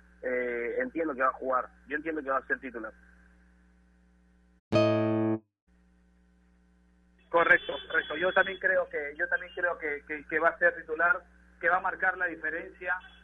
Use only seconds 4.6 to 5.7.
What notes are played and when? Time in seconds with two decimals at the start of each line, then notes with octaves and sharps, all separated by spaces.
4.72 A2 E4 D#5